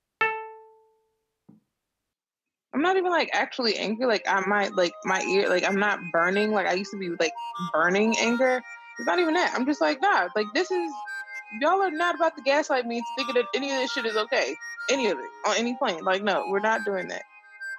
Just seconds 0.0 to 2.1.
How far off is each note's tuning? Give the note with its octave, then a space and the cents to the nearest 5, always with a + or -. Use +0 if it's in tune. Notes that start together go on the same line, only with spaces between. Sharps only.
A4 +5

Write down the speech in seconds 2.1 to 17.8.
I'm not even like actually angry. Like I might, like my ear, like I'm not burning. Like I used to be like burning anger. It's not even that. I'm just like, nah, like this is, y'all are not about to gaslight me thinking that any of this shit is okay. Any of it on any plane. Like, no, we're not doing that.